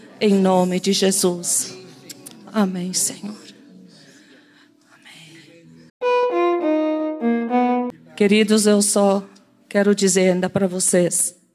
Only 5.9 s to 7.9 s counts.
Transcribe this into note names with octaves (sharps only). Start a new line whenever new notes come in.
B4
F4
D#4
A#3
B3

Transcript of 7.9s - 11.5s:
Queridos, eu só quero dizer ainda para vocês,